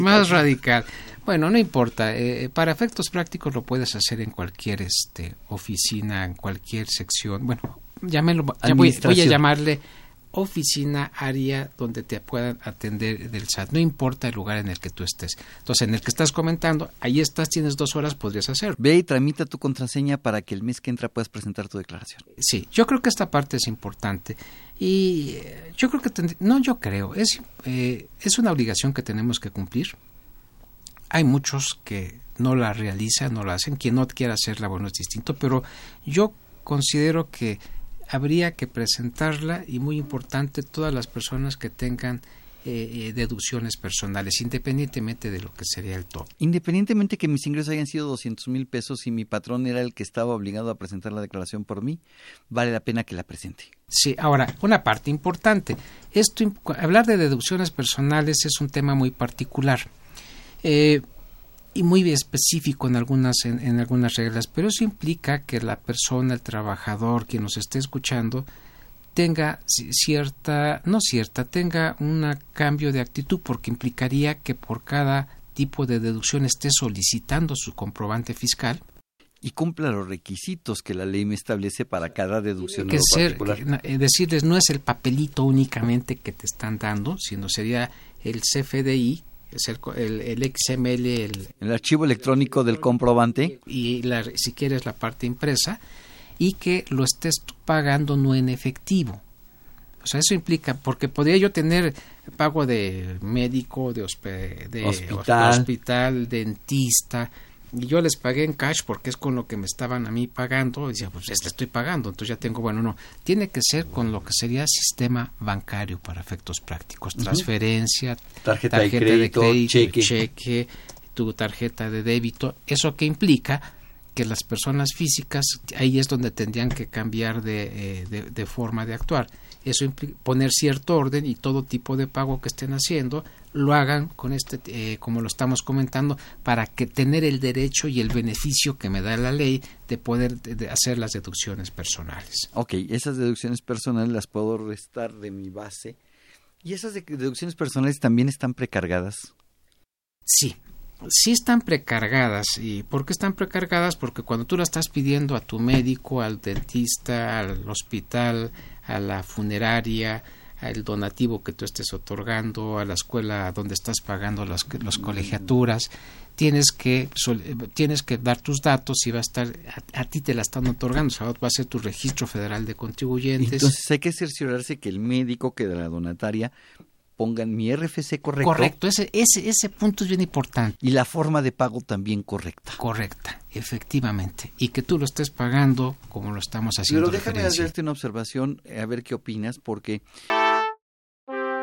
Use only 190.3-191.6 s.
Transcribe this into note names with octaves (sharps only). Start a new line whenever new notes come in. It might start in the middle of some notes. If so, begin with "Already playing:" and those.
Already playing: A3 E4 G4 A4
C4 G4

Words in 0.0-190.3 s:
más radical. Bueno, no importa. Eh, para efectos prácticos lo puedes hacer en cualquier este, oficina, en cualquier sección. Bueno, llámelo, ya voy, voy a llamarle oficina, área donde te puedan atender del SAT. No importa el lugar en el que tú estés. Entonces, en el que estás comentando, ahí estás, tienes dos horas, podrías hacer. Ve y tramita tu contraseña para que el mes que entra puedas presentar tu declaración. Sí, yo creo que esta parte es importante. Y eh, yo creo que, no, yo creo, es, eh, es una obligación que tenemos que cumplir. Hay muchos que no la realizan, no la hacen. Quien no quiera hacerla, bueno, es distinto, pero yo considero que habría que presentarla y muy importante todas las personas que tengan eh, eh, deducciones personales, independientemente de lo que sería el top. Independientemente que mis ingresos hayan sido 200 mil pesos y mi patrón era el que estaba obligado a presentar la declaración por mí, vale la pena que la presente. Sí, ahora, una parte importante. Esto, hablar de deducciones personales es un tema muy particular. Eh, y muy específico en algunas en, en, algunas reglas, pero eso implica que la persona, el trabajador, quien nos esté escuchando, tenga cierta, no cierta, tenga un cambio de actitud, porque implicaría que por cada tipo de deducción esté solicitando su comprobante fiscal y cumpla los requisitos que la ley me establece para cada deducción. Que ser, que, decirles, no es el papelito únicamente que te están dando, sino sería el CFDI, es el, el, el, XML, el, el, archivo electrónico del comprobante y la, si quieres la parte impresa y que lo estés pagando no en efectivo. O sea, eso implica, porque podría yo tener pago de médico, de, hospe, de hospital. hospital, dentista, y yo les pagué en cash porque es con lo que me estaban a mí pagando, y decía, pues les estoy pagando, entonces ya tengo, bueno, no, tiene que ser con lo que sería sistema bancario para efectos prácticos, transferencia, uh -huh. tarjeta, tarjeta, de crédito, de crédito cheque. cheque, tu tarjeta de débito, eso que implica que las personas físicas, ahí es donde tendrían que cambiar de, eh, de, de forma de actuar. Eso implica poner cierto orden y todo tipo de pago que estén haciendo lo hagan con este, eh, como lo estamos comentando, para que tener el derecho y el beneficio que me da la ley de poder de, de hacer las deducciones personales. Ok, esas deducciones personales las puedo restar de mi base. ¿Y esas deducciones personales también están precargadas? Sí, sí están precargadas. ¿Y por qué están precargadas? Porque cuando tú la estás pidiendo a tu médico, al dentista, al hospital, a la funeraria, al donativo que tú estés otorgando, a la escuela donde estás pagando las, las colegiaturas, tienes que tienes que dar tus datos y va a estar a, a, ti te la están otorgando, o sea, va a ser tu registro federal de contribuyentes. Entonces hay que cerciorarse que el médico que de la donataria pongan mi RFC correcto. Correcto, ese, ese, ese punto es bien importante. Y la forma de pago también correcta. Correcta, efectivamente. Y que tú lo estés pagando como lo estamos haciendo. Pero déjame referencia. hacerte una observación, a ver qué opinas, porque